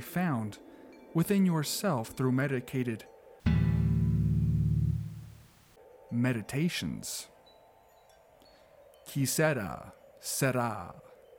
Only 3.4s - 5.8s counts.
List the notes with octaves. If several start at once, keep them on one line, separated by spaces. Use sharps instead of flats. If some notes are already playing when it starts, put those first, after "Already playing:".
D2 A2 E3 G3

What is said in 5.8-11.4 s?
meditations. Quisera, será.